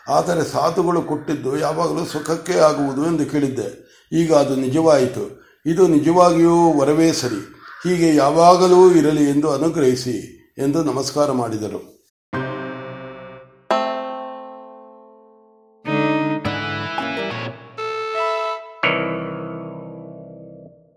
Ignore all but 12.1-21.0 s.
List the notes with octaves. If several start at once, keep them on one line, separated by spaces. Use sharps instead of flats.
B1 C3 C6 G6
A3 C4
D3 G#3 D4 D#4
G#2 D3 E4 B4 D5
A#3 C#4 G#5
G3 A#4
F2 A#2 C#5
A4
E5 B5
C2 D#3 E3 C#5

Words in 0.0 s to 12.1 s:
ಆದರೆ ಸಾಧುಗಳು ಕೊಟ್ಟಿದ್ದು ಯಾವಾಗಲೂ ಸುಖಕ್ಕೆ ಆಗುವುದು ಎಂದು ಕೇಳಿದ್ದೆ. ಈಗ ಅದು ನಿಜವಾಯಿತು. ಇದು ನಿಜವಾಗಿಯೂ ವರವೇ ಸರಿ. ಹೀಗೆ ಯಾವಾಗಲೂ ಇರಲಿ ಎಂದು ಅನುಗ್ರಹಿಸಿ ಎಂದು ನಮಸ್ಕಾರ ಮಾಡಿದರು.